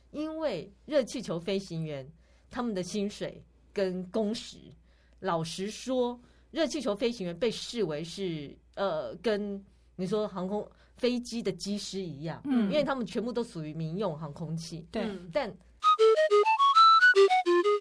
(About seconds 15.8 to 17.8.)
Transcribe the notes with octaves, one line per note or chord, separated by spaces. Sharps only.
D#6
A4
D#5
G#4
A5
C#6
E6
F#6
G4
F#5
F4
G#4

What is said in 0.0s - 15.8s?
因为热气球飞行员他们的薪水跟工时，老实说，热气球飞行员被视为是呃，跟你说航空飞机的机师一样，嗯，因为他们全部都属于民用航空器，对，但